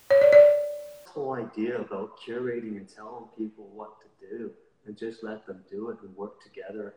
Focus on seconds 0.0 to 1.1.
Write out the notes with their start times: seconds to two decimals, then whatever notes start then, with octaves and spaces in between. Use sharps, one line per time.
0.11 C#5
0.22 D5
0.33 D5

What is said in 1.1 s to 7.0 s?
whole idea about curating and telling people what to do, and just let them do it and work together